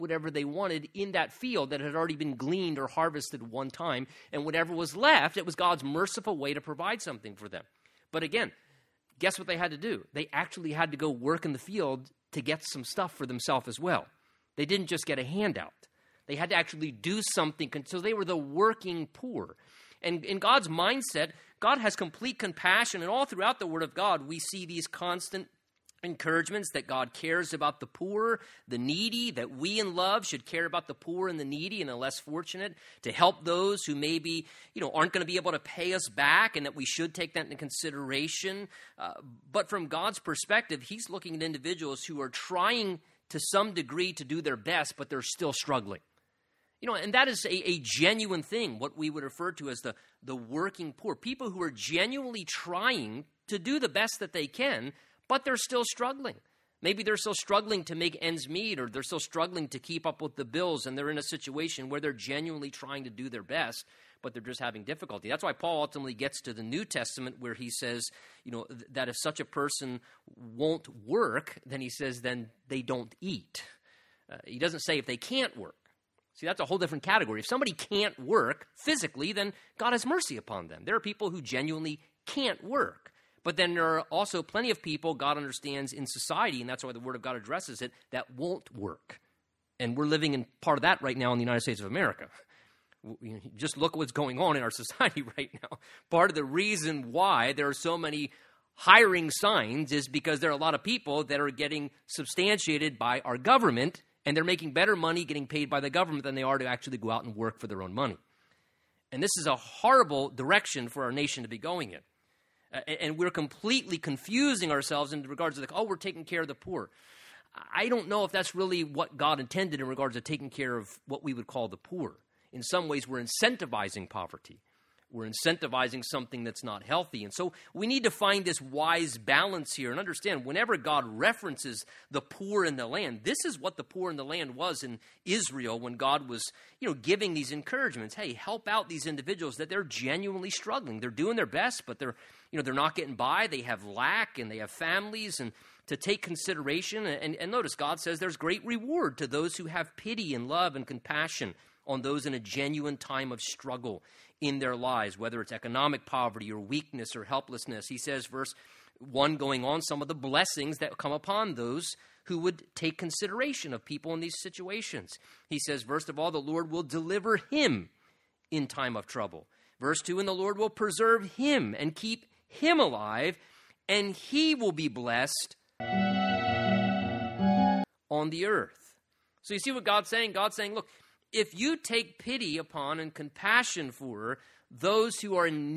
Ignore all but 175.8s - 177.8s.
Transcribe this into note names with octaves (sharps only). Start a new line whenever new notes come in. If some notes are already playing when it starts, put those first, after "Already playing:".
Already playing: A#2 E5 F#5
G3
C4
A#2
A#2
G3
C4
A#2
A#2
G3 F#5 G#5
C4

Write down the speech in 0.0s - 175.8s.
whatever they wanted in that field that had already been gleaned or harvested one time. And whatever was left, it was God's merciful way to provide something for them. But again, guess what they had to do? They actually had to go work in the field to get some stuff for themselves as well. They didn't just get a handout. They had to actually do something. So they were the working poor. And in God's mindset, God has complete compassion. And all throughout the Word of God, we see these constant encouragements that God cares about the poor, the needy, that we in love should care about the poor and the needy and the less fortunate, to help those who maybe, you know, aren't going to be able to pay us back and that we should take that into consideration. Uh, but from God's perspective, he's looking at individuals who are trying to some degree to do their best, but they're still struggling. You know, and that is a, a, genuine thing, what we would refer to as the, the working poor. People who are genuinely trying to do the best that they can, but they're still struggling. Maybe they're still struggling to make ends meet, or they're still struggling to keep up with the bills, and they're in a situation where they're genuinely trying to do their best, but they're just having difficulty. That's why Paul ultimately gets to the New Testament, where he says, you know, that if such a person won't work, then he says, then they don't eat. Uh, he doesn't say if they can't work. See, that's a whole different category. If somebody can't work physically, then God has mercy upon them. There are people who genuinely can't work, But then there are also plenty of people God understands in society, and that's why the Word of God addresses it, that won't work. And we're living in part of that right now in the United States of America. Just look what's going on in our society right now. Part of the reason why there are so many hiring signs is because there are a lot of people that are getting substantiated by our government, and they're making better money getting paid by the government than they are to actually go out and work for their own money. And this is a horrible direction for our nation to be going in. Uh, and we're completely confusing ourselves in regards to, like, oh, we're taking care of the poor. I don't know if that's really what God intended in regards to taking care of what we would call the poor. In some ways, we're incentivizing poverty. We're incentivizing something that's not healthy. And so we need to find this wise balance here and understand whenever God references the poor in the land, this is what the poor in the land was in Israel when God was, you know, giving these encouragements. Hey, help out these individuals that they're genuinely struggling. They're doing their best, but they're, you know, they're not getting by. They have lack and they have families and to take consideration. And, and notice God says there's great reward to those who have pity and love and compassion on those in a genuine time of struggle in their lives, whether it's economic poverty or weakness or helplessness. He says, verse 1 going on, some of the blessings that come upon those who would take consideration of people in these situations. He says, first of all, the Lord will deliver him in time of trouble. Verse 2 And the Lord will preserve him and keep him alive, and he will be blessed